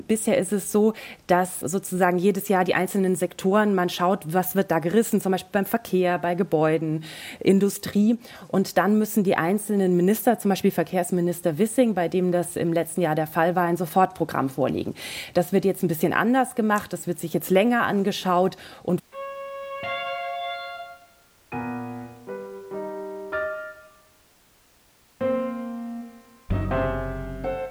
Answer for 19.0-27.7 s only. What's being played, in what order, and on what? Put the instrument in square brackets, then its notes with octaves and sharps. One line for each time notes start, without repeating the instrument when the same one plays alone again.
[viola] C#5
[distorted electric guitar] F5
[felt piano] A#2 B3 A#4 G#5 D#7
G3 B4
G3 D#4
D#5 D6 F6 A6
[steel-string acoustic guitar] A#3 [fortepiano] C4
[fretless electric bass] F#1 F#2 F#3 [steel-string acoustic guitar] D#4 D#5 E5
[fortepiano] C3 [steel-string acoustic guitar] C#4 G#4 A5
[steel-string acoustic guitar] A4 C5 F#5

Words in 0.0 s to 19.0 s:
Bisher ist es so, dass sozusagen jedes Jahr die einzelnen Sektoren, man schaut, was wird da gerissen, zum Beispiel beim Verkehr, bei Gebäuden, Industrie. Und dann müssen die einzelnen Minister, zum Beispiel Verkehrsminister Wissing, bei dem das im letzten Jahr der Fall war, ein Sofortprogramm vorlegen. Das wird wird jetzt ein bisschen anders gemacht, das wird sich jetzt länger angeschaut und